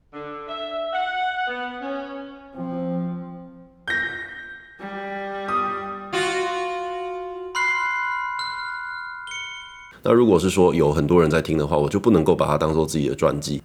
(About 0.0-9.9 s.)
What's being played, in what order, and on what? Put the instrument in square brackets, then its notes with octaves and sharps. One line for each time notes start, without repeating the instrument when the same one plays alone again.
[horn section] D3
E5
F#5
B3
C#4
[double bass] F3 [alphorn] C4
[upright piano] G6 A#6
[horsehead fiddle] G3
[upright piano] D#6
[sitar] F4 F#4
[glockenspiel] B5 C6 F6 F#6 C7
F6 F#6
C#7 G7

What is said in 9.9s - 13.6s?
那如果是说有很多人在听的话，我就不能够把它当做自己的传记。